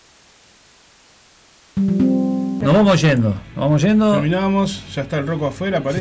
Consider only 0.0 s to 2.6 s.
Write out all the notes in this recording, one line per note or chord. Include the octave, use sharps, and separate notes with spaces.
G3
F3
C4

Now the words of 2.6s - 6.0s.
Nos vamos yendo, nos vamos yendo. Terminamos, ya está el roco afuera, parece.